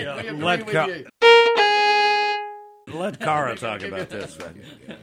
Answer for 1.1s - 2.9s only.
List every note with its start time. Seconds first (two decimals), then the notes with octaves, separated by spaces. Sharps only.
1.22 A#4
1.57 G#4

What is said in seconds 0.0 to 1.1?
we agree let with Ca- you.